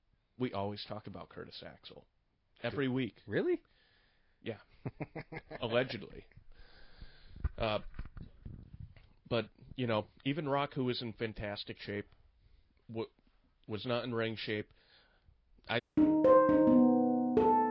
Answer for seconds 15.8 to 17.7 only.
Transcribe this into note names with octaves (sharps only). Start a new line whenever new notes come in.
D#4
C5
D#4
B3
A4